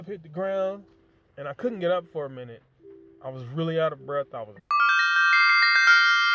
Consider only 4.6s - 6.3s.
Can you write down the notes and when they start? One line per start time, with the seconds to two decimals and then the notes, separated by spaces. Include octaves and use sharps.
4.71 D6
4.80 F6
4.89 G6
4.99 A#6
5.16 G6
5.33 C7
5.49 C7
5.62 A#6
5.76 G6
5.87 F6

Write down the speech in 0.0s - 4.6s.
hit the ground, and I couldn't get up for a minute. I was really out of breath. I was